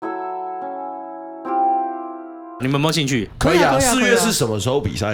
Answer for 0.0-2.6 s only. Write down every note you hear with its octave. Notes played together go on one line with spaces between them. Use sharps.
F#3 E4 A4 E5
C#4
C4 E4 F4 G4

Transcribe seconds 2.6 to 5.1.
你们有没有兴趣？可以啊，四月是什么时候比赛？